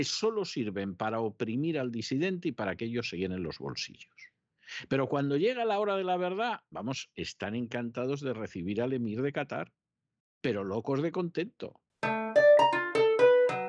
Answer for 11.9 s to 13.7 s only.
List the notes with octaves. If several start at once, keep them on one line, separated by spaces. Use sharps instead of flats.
A3
D5
A#5
F4
A4
B4
F#3